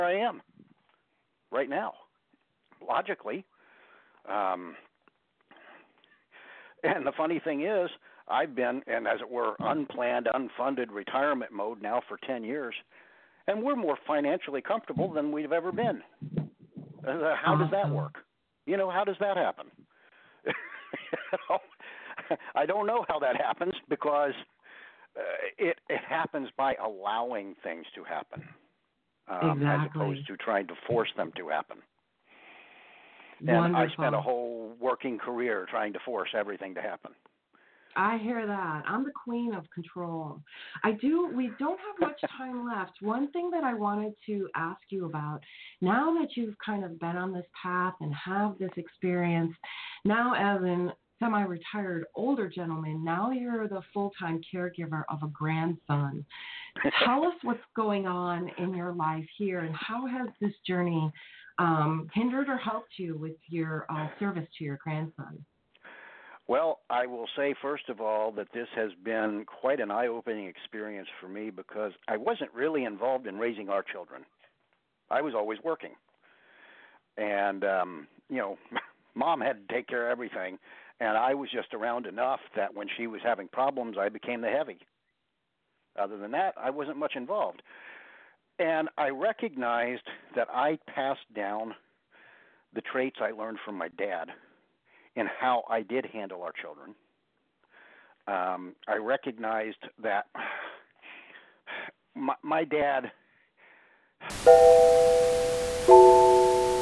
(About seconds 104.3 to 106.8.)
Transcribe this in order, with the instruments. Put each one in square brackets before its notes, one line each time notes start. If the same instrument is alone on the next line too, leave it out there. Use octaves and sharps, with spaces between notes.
[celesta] B4 E5 G5
F#4 B4 E5 A5